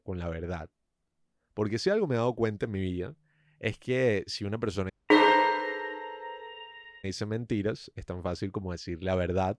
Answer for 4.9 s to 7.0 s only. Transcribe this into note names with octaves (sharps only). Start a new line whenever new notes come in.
D#4 G#4 A4 B4 C5 A#5